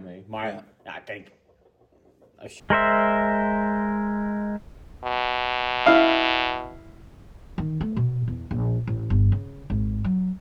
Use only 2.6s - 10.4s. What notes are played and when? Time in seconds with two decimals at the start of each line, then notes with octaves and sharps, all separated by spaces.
2.70 G#3 A#4 C5 E5
5.04 B2
5.86 E4 F5
7.58 D#3
7.81 A3
7.96 B2
8.28 E2
8.51 A#1
8.87 A1
9.10 G1
9.32 C#3
9.70 G#1
10.04 F#3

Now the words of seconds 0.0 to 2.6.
mee. Maar Ja. ja, kijk. Als